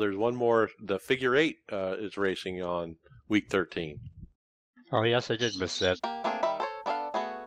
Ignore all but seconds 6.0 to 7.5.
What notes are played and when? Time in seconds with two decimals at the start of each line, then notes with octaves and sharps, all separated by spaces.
6.03 A#3 G4
6.24 A3 A#3 C4 D4 G#4
6.43 D#3 G3 E5 B5
6.60 A4 C5 C#5
6.86 B3 D4 G#4 A4 F5
7.14 A3 B3 F#4 G#4